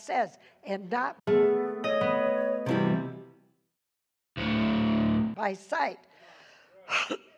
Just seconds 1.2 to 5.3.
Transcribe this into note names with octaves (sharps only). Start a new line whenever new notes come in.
A3 B3 G#4
C#5 D#5
B3
C3 E3 G3 F#4
D2 A2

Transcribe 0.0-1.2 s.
says, and not